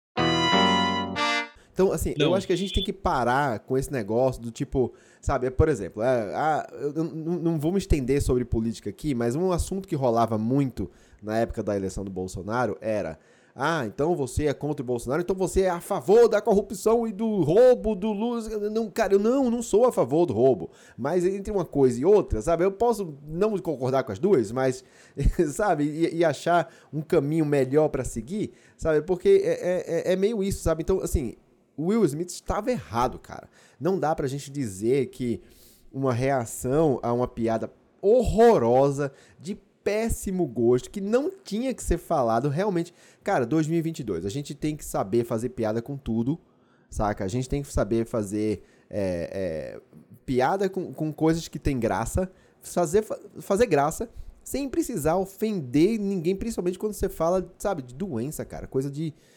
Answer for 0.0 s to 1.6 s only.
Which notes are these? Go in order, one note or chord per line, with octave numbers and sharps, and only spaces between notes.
E2 B2 B3 F4 B5
F#2 G3 A#3
A#3 D4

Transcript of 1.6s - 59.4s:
Então, assim, não. eu acho que a gente tem que parar com esse negócio do tipo, sabe, por exemplo, é, ah, eu não, não vou me estender sobre política aqui, mas um assunto que rolava muito na época da eleição do Bolsonaro era ah, então você é contra o Bolsonaro, então você é a favor da corrupção e do roubo do Lula. Não, cara, eu não, não sou a favor do roubo. Mas entre uma coisa e outra, sabe? Eu posso não concordar com as duas, mas, sabe? E, e achar um caminho melhor para seguir, sabe? Porque é, é, é, é meio isso, sabe? Então, assim, o Will Smith estava errado, cara. Não dá pra gente dizer que uma reação a uma piada horrorosa, de péssimo gosto, que não tinha que ser falado realmente. Cara, 2022, a gente tem que saber fazer piada com tudo, saca? A gente tem que saber fazer é, é, piada com, com coisas que tem graça, fazer, fazer graça sem precisar ofender ninguém, principalmente quando você fala, sabe, de doença, cara, coisa de.